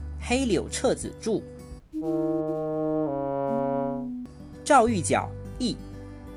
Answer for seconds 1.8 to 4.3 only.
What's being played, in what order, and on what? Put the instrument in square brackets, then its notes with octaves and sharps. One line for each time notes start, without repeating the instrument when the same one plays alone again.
[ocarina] D#4
[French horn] D#3 [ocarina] E4
[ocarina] E4
D#4
[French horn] C#3
[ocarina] A#3
B3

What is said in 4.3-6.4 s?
赵玉角译。